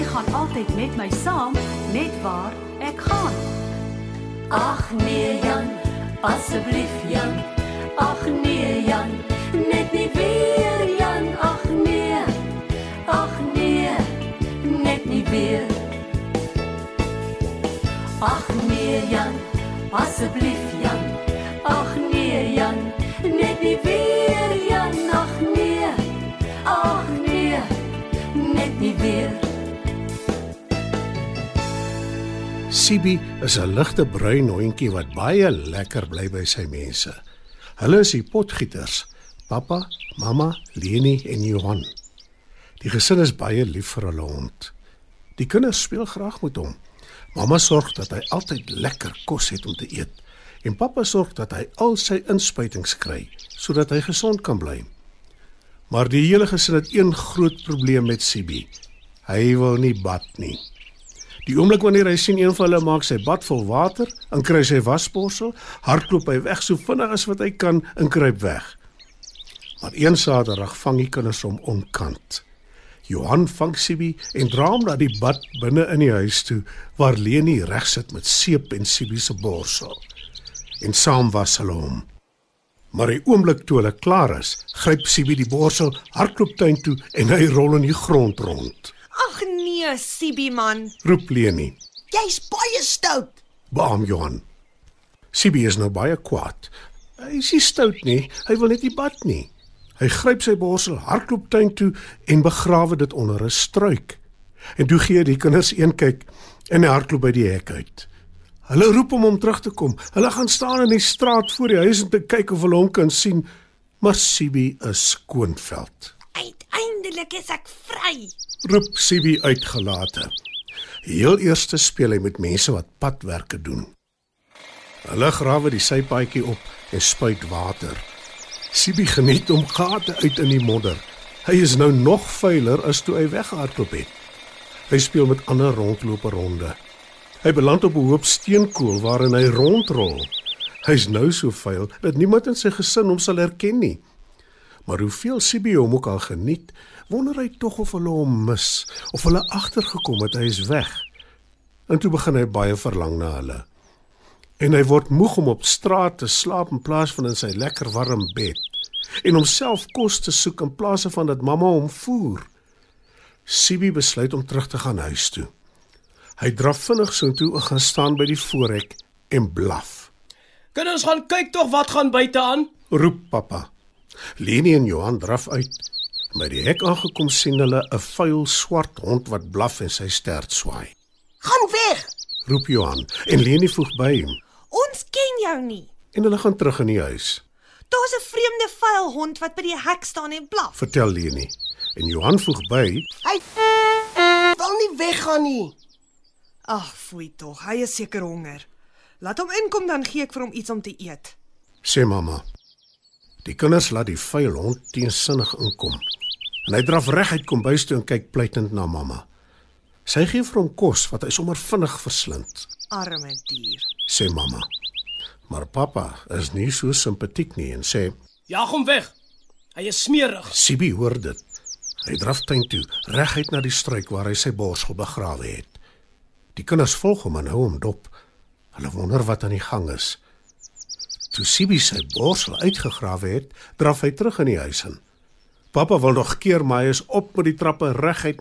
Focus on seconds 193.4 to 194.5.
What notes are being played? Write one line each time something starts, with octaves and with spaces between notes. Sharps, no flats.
A4
F4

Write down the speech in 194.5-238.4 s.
wil nie weggaan nie. Ag, foei tog. Hy is seker honger. Laat hom inkom dan gee ek vir hom iets om te eet. sê mamma. Die kinders laat die vuil hond teensinnig inkom. En hy draf reguit kombuis toe en kyk pleitend na mamma. Sy gee vir hom kos wat hy sommer vinnig verslind, Arme dier. sê mamma. Maar pappa is nie so simpatiek nie en sê: Jag hom weg. Hy is smerig. "Sibi hoor dit." Hy draf tuin toe, reguit na die struik waar hy sy borsel begrawe het. Die kinders volg hom en hou hom dop. Hulle wonder wat aan die gang is. Toe Sibi sy borsel uitgegrawe het, draf hy terug in die huis in. Pappa wil nog keer, maar hy is op met die trappe reguit